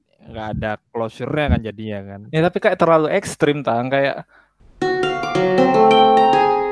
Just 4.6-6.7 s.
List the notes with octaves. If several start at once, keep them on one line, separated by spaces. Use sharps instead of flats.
F#4
F5
D6
F#3
C4
A3
G5
A#5
G#4